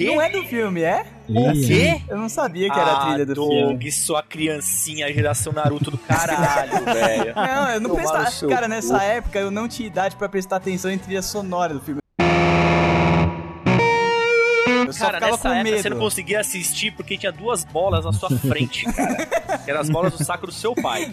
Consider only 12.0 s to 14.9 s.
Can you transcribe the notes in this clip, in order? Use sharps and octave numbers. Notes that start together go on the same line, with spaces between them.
E2 F4
B1 F#3
A#4
B3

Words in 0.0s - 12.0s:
Não é do filme, é? O quê? Eu não sabia que era a ah, trilha do Doug, filme. sua criancinha, geração Naruto do caralho, velho. Não, eu não prestava. Cara, cu. nessa época eu não tinha idade pra prestar atenção em trilha sonora do filme.